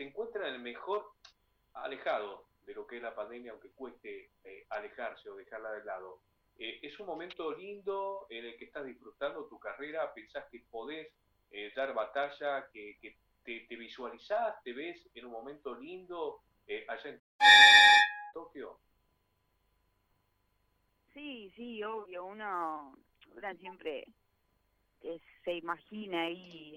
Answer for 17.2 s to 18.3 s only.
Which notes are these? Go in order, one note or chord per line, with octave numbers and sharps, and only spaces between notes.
G#5 A6 A#6 D7